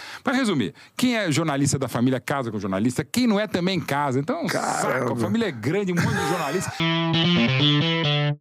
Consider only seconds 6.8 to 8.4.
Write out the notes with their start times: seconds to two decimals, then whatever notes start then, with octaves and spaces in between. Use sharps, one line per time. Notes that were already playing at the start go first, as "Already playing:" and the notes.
Already playing: E3
7.14 E3
7.25 F3
7.37 A#2
7.48 C3
7.60 D3
7.81 E3
8.04 D3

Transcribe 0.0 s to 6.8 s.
Para resumir, quem é jornalista da família casa com jornalista, quem não é também casa. Então, saco, a família é grande, um monte de jornalista.